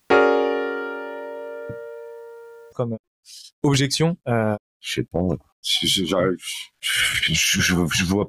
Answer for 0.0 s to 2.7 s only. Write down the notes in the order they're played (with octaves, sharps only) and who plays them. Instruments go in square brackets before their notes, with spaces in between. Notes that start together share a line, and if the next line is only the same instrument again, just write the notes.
[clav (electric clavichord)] C#4 F#4 G#4 [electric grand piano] A#4 D5 F6